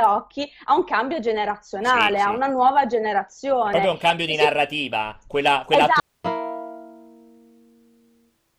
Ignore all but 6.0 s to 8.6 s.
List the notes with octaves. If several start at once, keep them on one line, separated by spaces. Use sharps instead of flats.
A#3 E4 A#4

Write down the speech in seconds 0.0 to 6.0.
occhi, ha un cambio generazionale, Sì, ha sì. una nuova generazione. Proprio un cambio di narrativa, quella, quella Esatto.